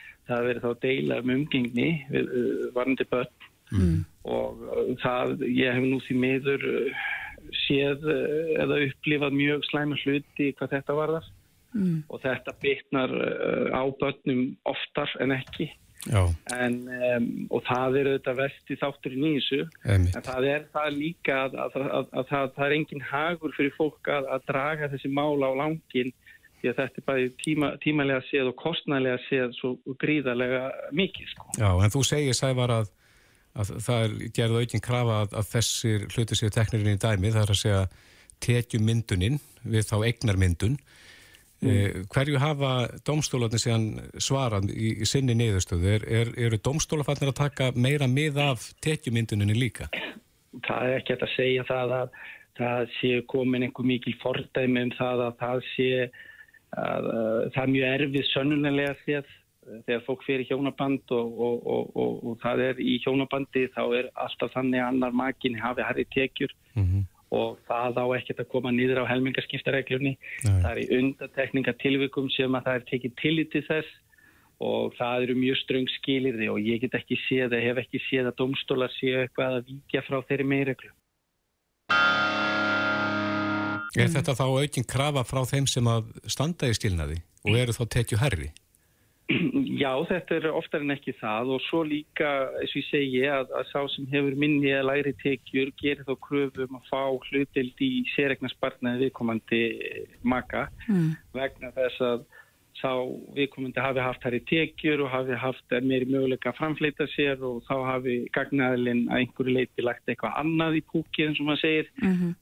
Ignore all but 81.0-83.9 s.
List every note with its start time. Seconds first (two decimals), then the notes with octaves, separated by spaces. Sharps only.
81.90 G#2 C#4 D#6 F6 G6